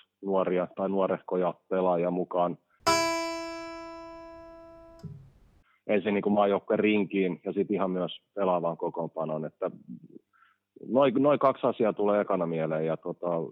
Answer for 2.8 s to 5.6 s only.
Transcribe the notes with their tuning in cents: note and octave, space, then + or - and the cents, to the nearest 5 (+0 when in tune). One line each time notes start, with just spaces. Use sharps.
E4 +10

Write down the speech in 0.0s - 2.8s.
nuoria tai nuorehkoja pelaajia mukaan